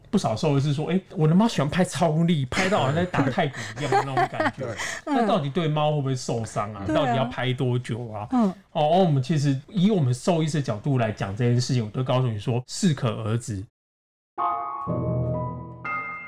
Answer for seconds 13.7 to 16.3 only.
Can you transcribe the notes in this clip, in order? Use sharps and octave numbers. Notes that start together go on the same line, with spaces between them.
F5 G#5 A5 C6 C#6 D#6
F1 E2 B2 D#5
B5
D#6 F6 C7 E7